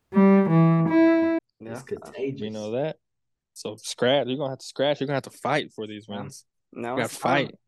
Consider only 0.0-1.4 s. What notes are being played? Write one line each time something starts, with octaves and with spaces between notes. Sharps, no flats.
G3
E3
E4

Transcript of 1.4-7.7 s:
yeah. It's contagious. We know that. So scratch. You're gonna have to scratch. You're gonna have to fight for these Yeah. wins. No, You gotta fight.